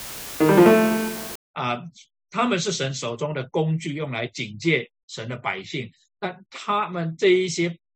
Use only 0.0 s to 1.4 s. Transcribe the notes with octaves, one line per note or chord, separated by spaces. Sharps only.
D#3
G3
F3
A3